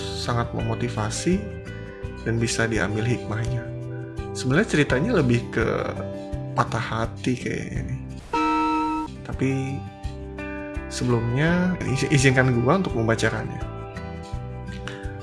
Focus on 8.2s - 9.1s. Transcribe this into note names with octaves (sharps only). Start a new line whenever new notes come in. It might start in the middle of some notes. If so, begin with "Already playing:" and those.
D#4 A#4 E6